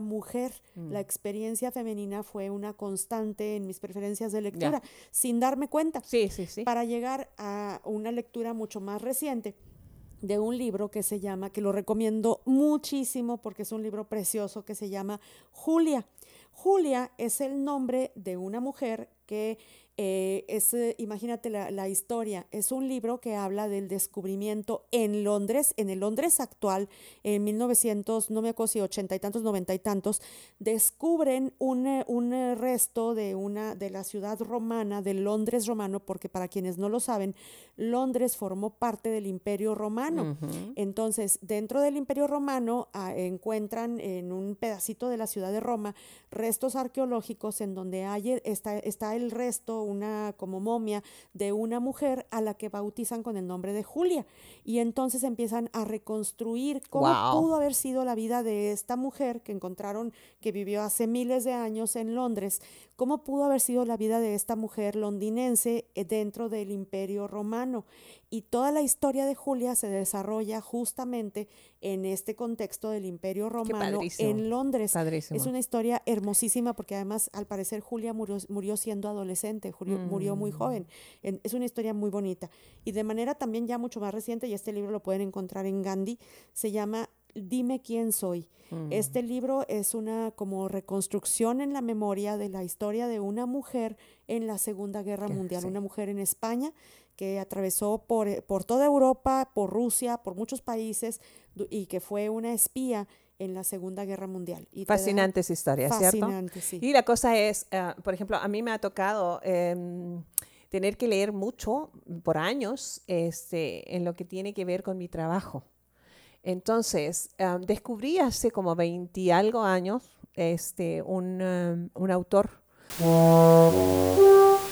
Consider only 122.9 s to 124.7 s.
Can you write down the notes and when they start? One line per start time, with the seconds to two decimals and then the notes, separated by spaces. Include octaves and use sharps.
123.01 E3
123.71 F#2
124.18 G4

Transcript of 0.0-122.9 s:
mujer. Mm. La experiencia femenina fue una constante en mis preferencias de lectura, sin darme cuenta. Sí, sí, sí. Para llegar a una lectura mucho más reciente de un libro que se llama, que lo recomiendo muchísimo porque es un libro precioso que se llama Julia. Julia es el nombre de una mujer que eh, es, eh, imagínate la, historia, es un libro que habla del descubrimiento en Londres, en el Londres actual, en 1900, no me acuerdo si ochenta y tantos, noventa y tantos, descubren un, eh, un resto de, una, de la ciudad romana, de Londres romano, porque para quienes no lo saben, Londres formó parte del Imperio Romano. Entonces, dentro del Imperio Romano ah, encuentran en un pedacito de la ciudad de Roma restos arqueológicos en donde hay, está, está el resto, una como momia de una mujer a la que bautizan con el nombre de Julia. Y entonces empiezan a reconstruir cómo pudo haber sido la vida de esta mujer que encontraron que vivió hace miles de años en Londres, cómo pudo haber sido la vida de esta mujer londinense eh, dentro del imperio romano. Y toda la historia de Julia se desarrolla justamente en este contexto del imperio romano en Londres. Es una historia hermosísima porque además al parecer Julia murió, murió siendo adolescente, murió, muy mm. joven. es una historia muy bonita. Y de manera también ya mucho más reciente, y este libro lo pueden encontrar en Gandhi, se llama Dime quién soy. Mm. Este libro es una como reconstrucción en la memoria de la historia de una mujer en la Segunda Guerra Mundial, una mujer en España que atravesó por, eh, por toda Europa, por Rusia, por muchos países y que fue una espía en la Segunda Guerra Mundial. Y Fascinante esa historia, Fascinante, Sí. Y la cosa es, ah, por ejemplo, a mí me ha tocado em, tener que leer mucho por años este, en lo que tiene que ver con mi trabajo. Entonces, ah, descubrí hace como 20 y algo años este, un, um, un autor